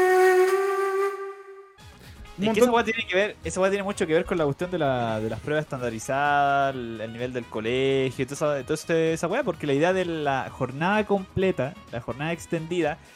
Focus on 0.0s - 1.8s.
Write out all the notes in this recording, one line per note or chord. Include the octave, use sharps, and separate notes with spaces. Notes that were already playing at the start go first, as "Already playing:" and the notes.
Already playing: F#4
G4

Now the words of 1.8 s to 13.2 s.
Es que montón- esa weá tiene que ver, esa tiene mucho que ver con la cuestión de, la, de las pruebas estandarizadas, el, el nivel del colegio, toda esa, esa weá, porque la idea de la jornada completa, la jornada extendida,